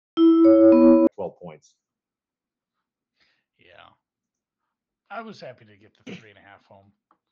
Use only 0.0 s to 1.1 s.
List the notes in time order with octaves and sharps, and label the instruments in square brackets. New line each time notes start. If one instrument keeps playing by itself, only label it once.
[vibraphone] E4
C#5
B3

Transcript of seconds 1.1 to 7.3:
12 points. Yeah. I was happy to get the three and a half home.